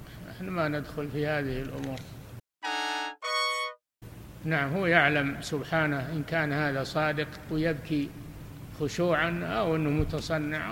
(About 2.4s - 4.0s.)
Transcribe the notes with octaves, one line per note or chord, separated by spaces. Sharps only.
D4 D#4 A4 F#5 G#5 A#5
B4 D#5 C#6